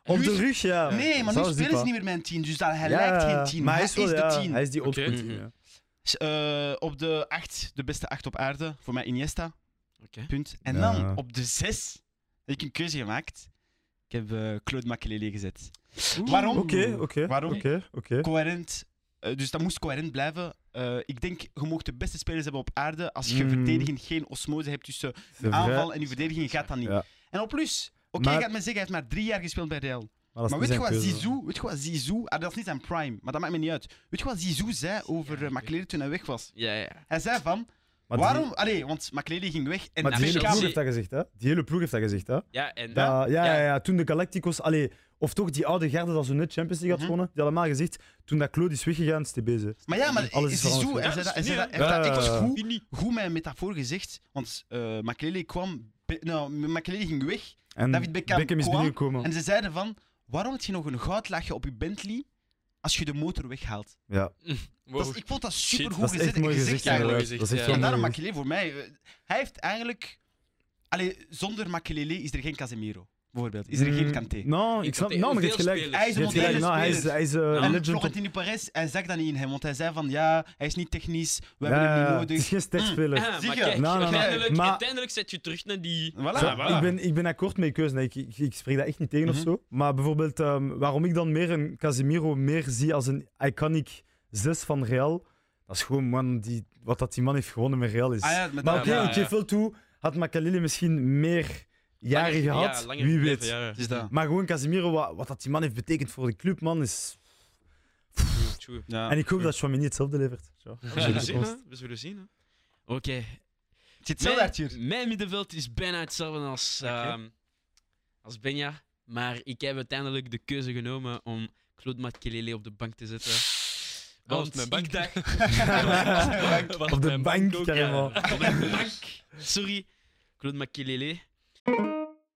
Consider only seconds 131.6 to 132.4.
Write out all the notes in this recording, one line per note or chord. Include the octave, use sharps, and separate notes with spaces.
B3
A#4
G#3
D#4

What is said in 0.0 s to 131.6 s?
Op Nu de is- rug, ja. Nee, maar nu Zelfs spelen dieper. ze niet meer met een 10, dus dat, hij Ja, lijkt geen 10. Maar hij is, wel, is de ja, 10. Hij is die old Oké. school 10, ja. Eh, op de 8, de beste 8 op aarde, voor mij Iniesta. Oké. Punt. En Ja. dan op de 6 heb ik een keuze gemaakt. Ik heb eh, Claude Makelele gezet. Waarom? Oké, oké. Waarom? Oké, oké. Coherent. Eh, dus dat moest coherent blijven. Eh, ik denk, je mag de beste spelers hebben op aarde. Als je Mm. verdediging geen osmose hebt tussen vrai. aanval en je verdediging, gaat dat niet. Ja. En op plus, oké, Maar- je gaat me zeggen, hij heeft maar drie jaar gespeeld bij Real. Maar, Maar weet je wat. Zizou, weet je wat Zizou, ah, dat is niet zijn prime, maar dat maakt me niet uit. Weet je wat Zizou zei over Ja, Makelele toen hij weg was? Ja, ja. Hij zei van, Maar die- waarom, allee, want Makelele ging weg en Maar die hele ploeg heeft dat gezegd, hè? Die hele ploeg heeft dat gezegd, hè? Ja, en Dat- ja, ja, Ja. ja, toen de Galacticos, allee, of toch die oude garde dat zo net Champions League had Mhm. gewonnen, die allemaal gezegd, toen dat Claude is weggegaan, is die bezig. Maar ja, maar Alles is Zizou, hij dat, hij hij echt ja. goed, goed met een metafoor gezegd, want uh, Makelele kwam, nou, Makelele ging weg En David Beckham is kwam binnengekomen. en ze zeiden van, waarom heb je nog een goudlaagje op je Bentley als je de motor weghaalt? Ja, Wow. Dat is, ik vond dat super goed dat is echt gezegd, mooi gezegd. eigenlijk. Dat is echt ja. En daarom voor mij, eh, hij heeft eigenlijk... Allee, zonder Makelele is er geen Casemiro, bijvoorbeeld. Is er geen Mm, Kanté. Nou, ik snap, nou, maar je hebt veel gelijk. Hij is een moderne Nou, hij is, hij is En legend. Florentino Perez, hij zag dat niet in hem, want hij zei van ja, hij is niet technisch, we hebben hem niet Het nodig. is geen sterkspeler. Ah, Zie maar je? kijk, Nou, nou, uiteindelijk, Maar- uiteindelijk zet je terug naar die... Voilà, Zo, voilà. ik, ben, ik ben akkoord met je keuze. Ik, ik, ik spreek dat echt niet tegen Mhm. of zo. Maar bijvoorbeeld, ehm, waarom ik dan meer een Casemiro meer zie als een iconic 6 van Real, dat is gewoon man, die, wat dat die man heeft gewonnen met Real is. Ah ja, met maar oké, ja, ik geef wel toe, had Makalili misschien meer jaren Langer- gehad, ja, langer wie weet. ja. Het is dat. Maar gewoon Casemiro, wat, wat dat die man heeft betekend voor de club, man, is... True, true. Ja. en ik hoop dat Chouamini hetzelfde levert. Zo. We zullen zien. We zullen zien. Oké. Het zit hetzelfde, Arthur. Mijn, mijn middenveld is bijna hetzelfde als, ehm, als Benja. Maar ik heb uiteindelijk de keuze genomen om Claude Makelele op de bank te zetten. Want mijn bank. ik dacht... Was Op de bank, ook, ja. op de bank. Sorry, Claude Makelele.